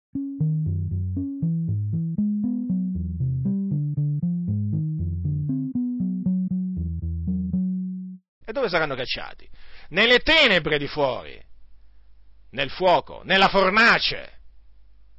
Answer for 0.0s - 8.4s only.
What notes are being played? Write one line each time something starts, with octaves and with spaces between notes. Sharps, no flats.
C#4
D#3
F#2
F#2
C#4
E3
G#2
E3
G#3
B3
F#3
E2
C3
G3
D3
D3
F3
G#2
D#3
F2
D3
C4
B3
F#3
F#3
F#3
E2
E2
F#3
F#3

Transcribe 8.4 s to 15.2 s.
E dove saranno cacciati? Nelle tenebre di fuori, nel fuoco, nella fornace,